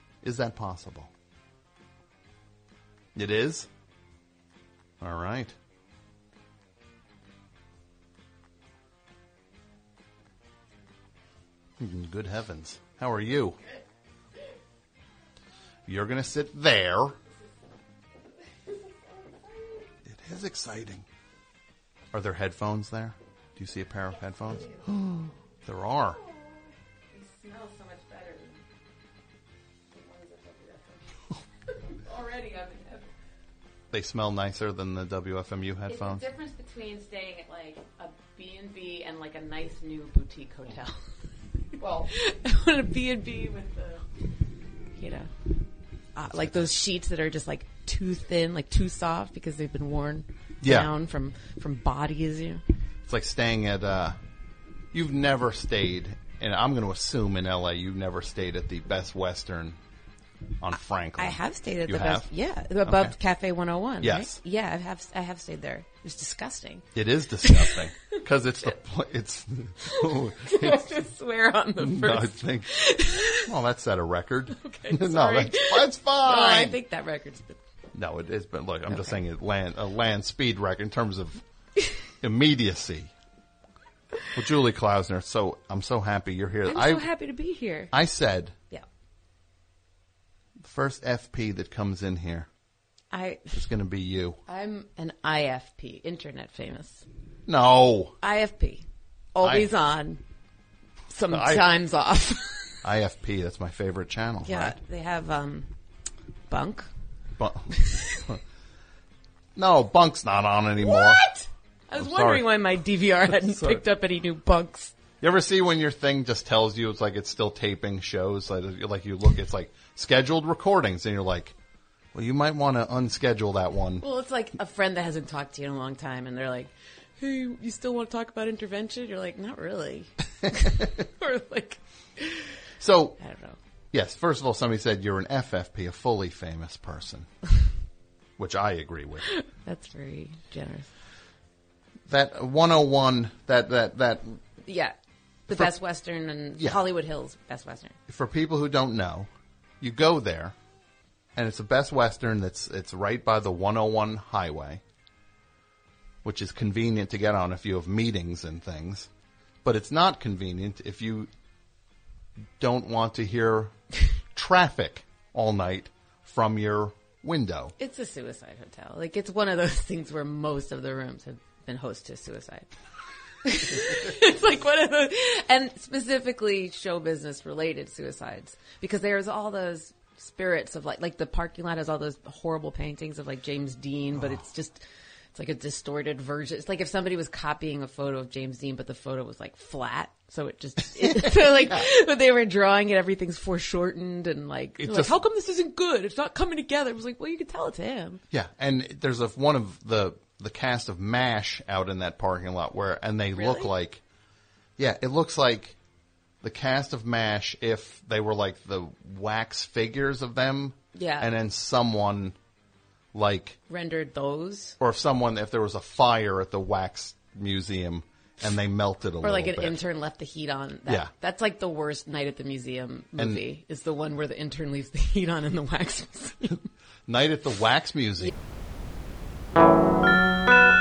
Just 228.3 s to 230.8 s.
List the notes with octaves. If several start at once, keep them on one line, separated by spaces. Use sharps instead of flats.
F#2 A2 E3 F#3
F6 A6
B3 F#6 E7